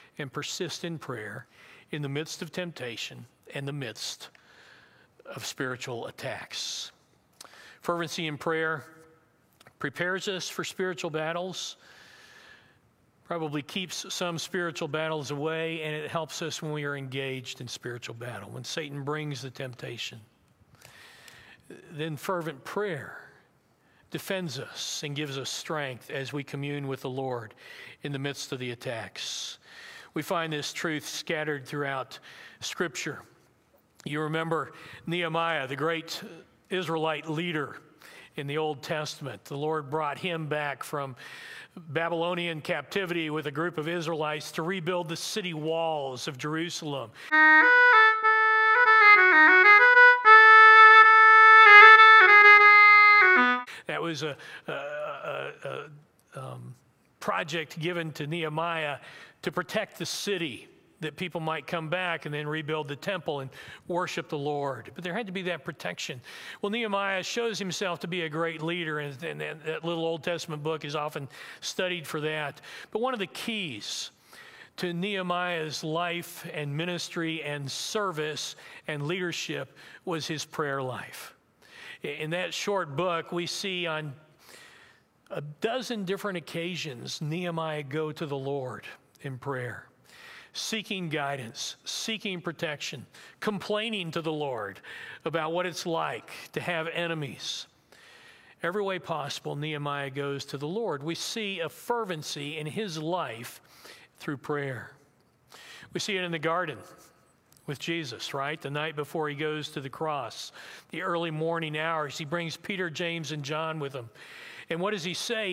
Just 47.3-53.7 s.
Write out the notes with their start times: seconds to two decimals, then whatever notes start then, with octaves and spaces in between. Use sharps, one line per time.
47.32 D#4
47.62 B4
47.94 A4
48.24 A4
48.76 B4
48.86 A4
49.01 G#4
49.17 F#4
49.33 D#4
49.48 F#4
49.64 G#4
49.80 B4
49.96 B4
50.26 A4
51.04 A4
51.66 G#4
51.81 A4
51.98 A4
52.21 F#4
52.28 G#4
52.43 G#4
52.60 G#4
53.22 F#4
53.37 B3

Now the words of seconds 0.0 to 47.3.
and persist in prayer in the midst of temptation and the midst of spiritual attacks. Fervency in prayer prepares us for spiritual battles, probably keeps some spiritual battles away, and it helps us when we are engaged in spiritual battle, when Satan brings the temptation. Then fervent prayer defends us and gives us strength as we commune with the Lord in the midst of the attacks. We find this truth scattered throughout Scripture. You remember Nehemiah, the great Israelite leader in the Old Testament. The Lord brought him back from Babylonian captivity with a group of Israelites to rebuild the city walls of Jerusalem.